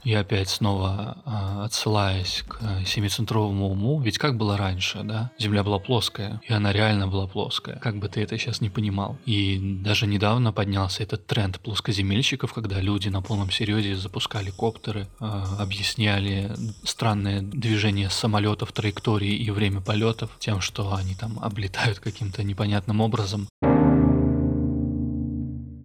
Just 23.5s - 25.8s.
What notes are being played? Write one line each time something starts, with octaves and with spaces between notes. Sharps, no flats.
D#2 C3 A#3 C#4 D4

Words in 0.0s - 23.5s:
И опять снова а, отсылаясь к семицентровому уму, ведь как было раньше, да? Земля была плоская, и она реально была плоская, как бы ты это сейчас не понимал. И даже недавно поднялся этот тренд плоскоземельщиков, когда люди на полном серьезе запускали коптеры, объясняли странное движение самолетов, траектории и время полетов тем, что они там облетают каким-то непонятным образом.